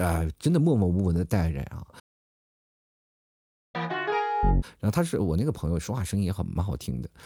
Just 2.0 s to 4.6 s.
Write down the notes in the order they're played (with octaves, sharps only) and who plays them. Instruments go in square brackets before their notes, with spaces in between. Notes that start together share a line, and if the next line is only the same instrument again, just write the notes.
[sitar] E3 A#3
D3 F4 F#4
G#4 A#4
[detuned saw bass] F#1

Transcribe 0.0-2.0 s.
啊，真的默默无闻的待着啊。